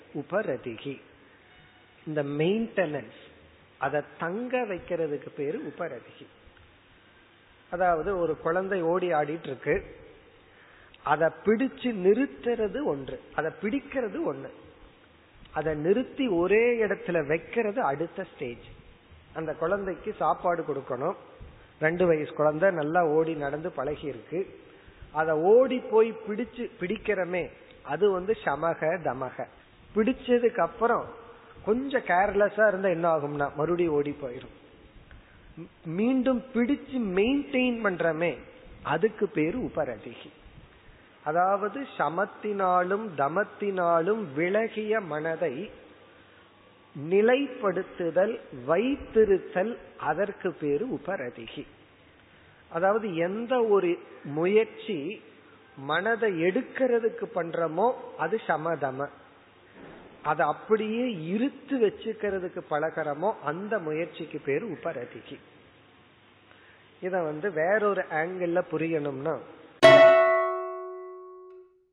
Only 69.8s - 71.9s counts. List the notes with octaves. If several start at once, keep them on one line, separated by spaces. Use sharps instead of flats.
F#4 E5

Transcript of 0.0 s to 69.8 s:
உபரதிகி இந்த மெயின்டெனன்ஸ் அதை தங்க வைக்கிறதுக்கு பேரு உபரதிகி. அதாவது ஒரு குழந்தை ஓடி ஆடிட்டு இருக்கு அதை பிடிச்சு நிறுத்துறது ஒன்று. அதை பிடிக்கிறது ஒன்று அதை நிறுத்தி ஒரே இடத்துல வைக்கிறது அடுத்த ஸ்டேஜ் அந்த குழந்தைக்கு சாப்பாடு கொடுக்கணும். ரெண்டு வயசு குழந்தை நல்லா ஓடி நடந்து பழகி இருக்கு அதை ஓடி போய் பிடிச்சு பிடிக்கிறமே அது வந்து சமக தமக. பிடிச்சதுக்கு அப்புறம் கொஞ்சம் கேர்லெஸ்ஸா இருந்தா என்ன ஆகும்னா மறுபடியும் ஓடி போயிடும் மீண்டும் பிடிச்சு மெயின்டைன் பண்றமே அதுக்கு பேரு உபரதிகி. அதாவது சமத்தினாலும் தமத்தினாலும் விலகிய மனதை நிலைப்படுத்துதல் வைத்திருத்தல் அதற்கு பேரு உபரதிகி. அதாவது எந்த ஒரு முயற்சி மனதை எடுக்கிறதுக்கு பண்றோமோ அது சமதம. அதை அப்படியே இருத்து வச்சுக்கிறதுக்கு பழகிறோமோ அந்த முயற்சிக்கு பேர் உபரதிகி. இத வந்து வேறொரு ஆங்கிள் புரியணும்னா